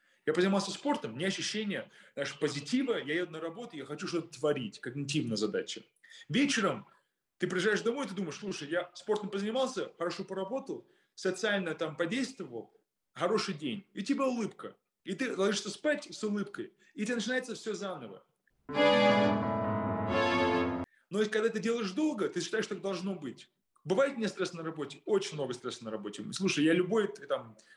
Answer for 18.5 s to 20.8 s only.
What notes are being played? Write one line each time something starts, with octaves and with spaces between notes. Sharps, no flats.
D3
C#3 G#3 D4 G#4 B4 D5
B2
A2
F#2
A2
G#2
F#2
F#2 B3 F4 A4 C#5
F2
F2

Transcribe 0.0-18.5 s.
Я позанимался спортом, у меня ощущение знаешь, позитива, я еду на работу, я хочу что-то творить, когнитивная задача. Вечером ты приезжаешь домой, ты думаешь, слушай, я спортом позанимался, хорошо поработал, социально там подействовал, хороший день, и у тебя улыбка. И ты ложишься спать с улыбкой, и тебе начинается все заново.